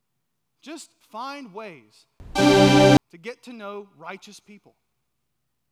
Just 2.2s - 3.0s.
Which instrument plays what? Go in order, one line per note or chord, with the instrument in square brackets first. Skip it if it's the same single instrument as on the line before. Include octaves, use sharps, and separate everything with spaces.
[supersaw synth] C3 G3 D4 G5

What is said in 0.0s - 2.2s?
Just find ways